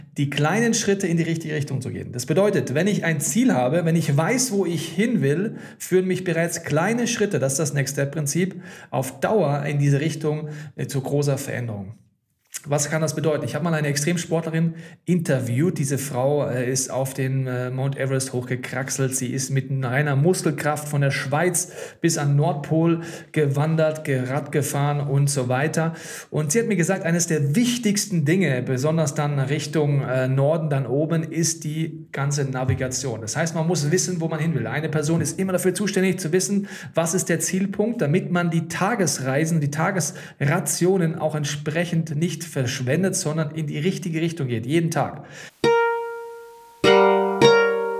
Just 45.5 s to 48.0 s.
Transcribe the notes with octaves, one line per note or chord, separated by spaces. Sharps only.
A#4
G3 A#4 F5 F#5
A#4 C#5 A#5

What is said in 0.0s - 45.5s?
die kleinen Schritte in die richtige Richtung zu gehen. Das bedeutet, wenn ich ein Ziel habe, wenn ich weiß, wo ich hin will, führen mich bereits kleine Schritte, das ist das Next Step Prinzip, auf Dauer in diese Richtung äh, zu großer Veränderung. Was kann das bedeuten? Ich habe mal eine Extremsportlerin interviewt. Diese Frau äh, ist auf den äh, Mount Everest hochgekraxelt. Sie ist mit einer Muskelkraft von der Schweiz bis an Nordpol gewandert, Rad gefahren und so weiter. Und sie hat mir gesagt, eines der wichtigsten Dinge, besonders dann Richtung äh, Norden, dann oben, ist die ganze Navigation. Das heißt, man muss wissen, wo man hin will. Eine Person ist immer dafür zuständig zu wissen, was ist der Zielpunkt, damit man die Tagesreisen, die Tagesrationen auch entsprechend nicht verschwendet, sondern in die richtige Richtung geht, jeden Tag,